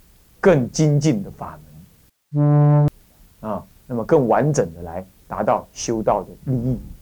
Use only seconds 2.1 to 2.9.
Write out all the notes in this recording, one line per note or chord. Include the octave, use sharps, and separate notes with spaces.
D3